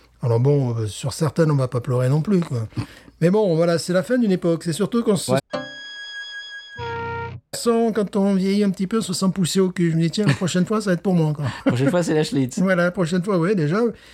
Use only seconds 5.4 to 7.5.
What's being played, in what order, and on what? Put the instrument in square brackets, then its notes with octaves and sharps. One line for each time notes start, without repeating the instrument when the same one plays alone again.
[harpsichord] C4 D4 [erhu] G#6
[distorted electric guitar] F#2 B2 [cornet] A#4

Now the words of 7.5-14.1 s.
sent, quand on vieillit un petit peu, on se sent poussé au cul. Je me dis, tiens, la prochaine fois, ça va être pour moi, quoi. La prochaine fois, c'est la Schlitz. voilà, la prochaine fois, oui, déjà.